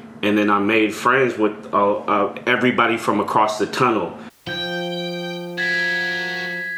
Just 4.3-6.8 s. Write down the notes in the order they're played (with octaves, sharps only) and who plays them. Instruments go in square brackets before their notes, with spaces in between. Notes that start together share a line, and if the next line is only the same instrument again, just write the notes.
[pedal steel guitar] F3 G6 [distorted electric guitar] G5
[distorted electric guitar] F#4 A#4 [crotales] G#6 A6 B6